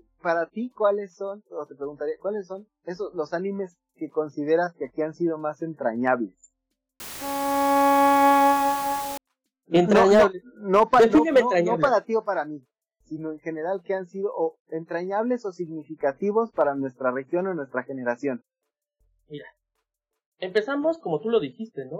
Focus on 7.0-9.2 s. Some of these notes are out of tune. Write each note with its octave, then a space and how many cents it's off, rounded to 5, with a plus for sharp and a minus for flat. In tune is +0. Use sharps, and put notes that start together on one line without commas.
C#4 +10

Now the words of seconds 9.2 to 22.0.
Entrañables. No, para, no, para ti o para mí, sino en general que han sido entrañables o significativos para nuestra región o nuestra generación. Mira, empezamos como tú lo dijiste, ¿no?